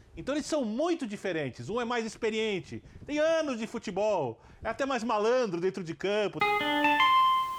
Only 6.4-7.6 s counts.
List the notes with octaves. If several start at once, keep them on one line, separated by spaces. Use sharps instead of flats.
G#4
D4
A5
C6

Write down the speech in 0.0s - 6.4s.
Então eles são muito diferentes. Um é mais experiente, tem anos de futebol, é até mais malandro dentro de campo,